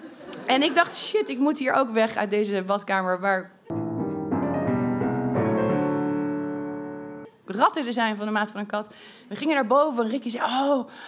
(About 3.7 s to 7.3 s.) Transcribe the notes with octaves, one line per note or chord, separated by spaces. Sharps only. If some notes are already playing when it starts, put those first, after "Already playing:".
Already playing: A#1 A2 E3
F#2 D#3 G3
G1 F#2 C#3 F3 G#3
D5
D#5
E1 E2 B2 G3
C2 B2 G#3
A#1 A2 F#3 A3 D5
C#5
C5
D3 F#3